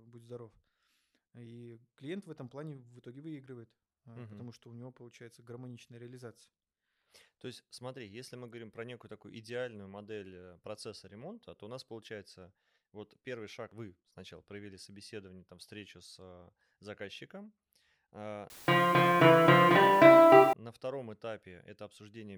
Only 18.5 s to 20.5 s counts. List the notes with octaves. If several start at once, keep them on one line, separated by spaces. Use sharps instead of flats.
F3
F3
E3
F3
F3
G3
E4
G4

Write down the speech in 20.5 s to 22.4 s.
На втором этапе это обсуждение